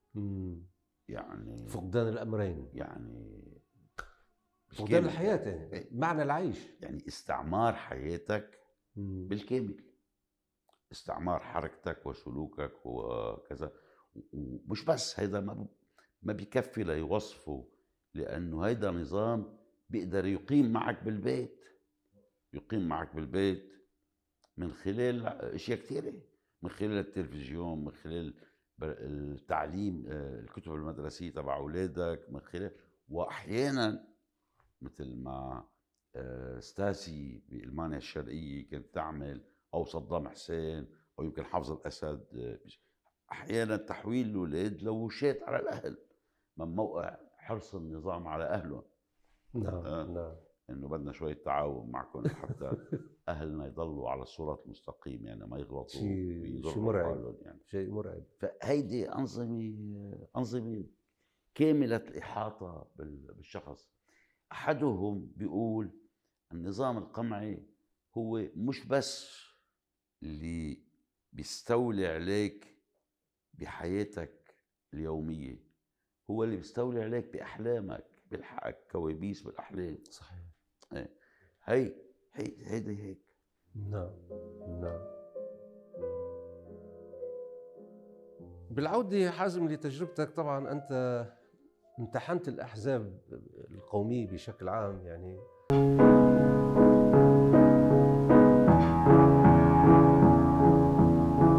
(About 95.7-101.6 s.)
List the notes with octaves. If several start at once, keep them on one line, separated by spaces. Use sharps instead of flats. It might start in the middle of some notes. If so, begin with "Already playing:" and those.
Already playing: C#3
G#3 B3 D#4
C#3
G#3 B3 D#4
C#3
G#3 B3 D#4
C#3
G#3 B3 D#4
E2
C#3 E3
E2
C#3 E3
E2
C#3 E3
E2
C#3 E3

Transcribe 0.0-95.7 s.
مم. يعني فقدان الأمرين. يعني فقدان الحياة يعني. إيه. معنى العيش. يعني استعمار حياتك مم. بالكامل. استعمار حركتك وسلوكك وكذا. ومش بس هيدا ما ما بيكفي ليوصفه لأنه هيدا نظام بيقدر يقيم معك بالبيت. يقيم معك بالبيت من خلال أشياء كثيره من خلال التلفزيون من خلال التعليم الكتب المدرسية تبع أولادك من خلال واحيانا مثل ما آه، ستاسي بألمانيا الشرقية كانت تعمل أو صدام حسين أو يمكن حافظ الأسد أحيانا تحويل الاولاد لوشات على الأهل من موقع حرص النظام على اهلهم نعم آه. نعم. إنه بدنا شوية تعاون معكم حتى أهلنا يضلوا على الصراط المستقيم يعني ما يغلطوا شيء شيء مرعب. يعني. شيء مرعب. فهيدي أنظمة أنظمة كاملة الإحاطة بالشخص. أحدهم بيقول النظام القمعي هو مش بس اللي بيستولي عليك بحياتك اليومية هو اللي بيستولي عليك بأحلامك بيلحقك كوابيس بالأحلام. صحيح. إيه. هي هي هيدي هيك. نعم نعم. بالعودة حازم لتجربتك طبعا أنت امتحنت الأحزاب القومية بشكل عام يعني